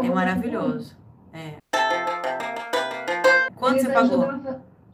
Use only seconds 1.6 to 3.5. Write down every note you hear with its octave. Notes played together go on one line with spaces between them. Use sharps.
C3 A4
F3
F3
C3
A#3
A#3
C3 B4
A#3
F3
A#3 C5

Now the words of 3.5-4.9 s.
Quanto Eles você pagou? ajudam a fa-